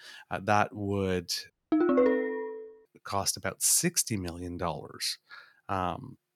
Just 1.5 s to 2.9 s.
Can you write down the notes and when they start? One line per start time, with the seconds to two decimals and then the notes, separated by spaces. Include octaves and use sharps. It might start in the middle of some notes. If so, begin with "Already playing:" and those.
1.72 D#4
1.80 F4
1.89 C4
1.97 B4
2.06 A4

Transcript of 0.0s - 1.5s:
uh, that would